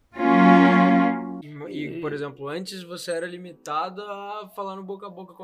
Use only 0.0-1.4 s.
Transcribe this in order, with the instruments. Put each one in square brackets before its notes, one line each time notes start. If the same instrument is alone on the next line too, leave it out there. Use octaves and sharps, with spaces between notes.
[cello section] F#3 A#3 C#4 F4